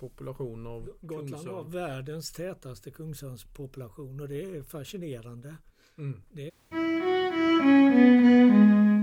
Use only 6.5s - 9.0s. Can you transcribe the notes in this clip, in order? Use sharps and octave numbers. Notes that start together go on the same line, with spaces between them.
E4
F#4
E4
C#4
B3
B3
G#3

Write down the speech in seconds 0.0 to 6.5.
population av Gotland kungsörn. har världens tätaste kungsörnspopulation och det är fascinerande. Mm. Det